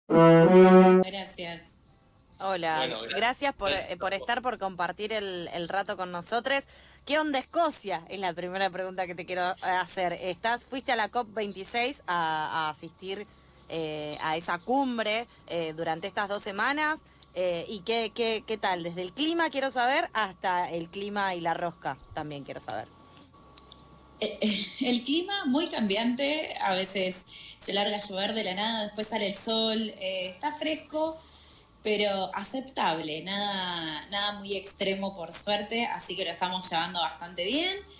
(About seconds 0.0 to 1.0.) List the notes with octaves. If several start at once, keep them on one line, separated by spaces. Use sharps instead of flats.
E3
F#3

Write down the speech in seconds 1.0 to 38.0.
Gracias. Hola, gracias, por, eh, por, estar, por compartir el, rato con nosotros. ¿Qué onda Escocia? Es la primera pregunta que te quiero eh, hacer. Estás, fuiste a la COP26 a, asistir eh, a esa cumbre durante estas dos semanas. ¿Y qué, qué, qué tal? Desde el clima quiero saber hasta el clima y la rosca también quiero saber. El clima muy cambiante, a veces se larga a llover de la nada, después sale el sol, está fresco, pero aceptable, nada, nada muy extremo por suerte, así que lo estamos llevando bastante bien.